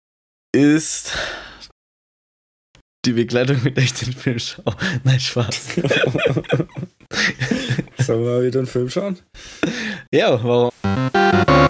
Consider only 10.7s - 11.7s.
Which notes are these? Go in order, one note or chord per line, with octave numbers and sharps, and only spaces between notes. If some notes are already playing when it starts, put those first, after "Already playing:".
G2
C3
G3 F4 G4
G2 F#3 F4
D2 C4 C#4 F4 C#5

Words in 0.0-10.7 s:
ist die Begleitung, mit der ich den Film schaue. Nein, Spaß. Sollen wir mal wieder einen Film schauen? Ja, warum